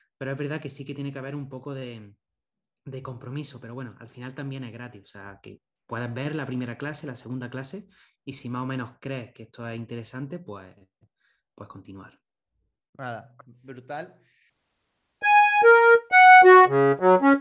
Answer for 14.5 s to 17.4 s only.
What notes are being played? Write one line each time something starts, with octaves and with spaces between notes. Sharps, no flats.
G#5
A#4
F#5
F#4
C#3
F#3
C#4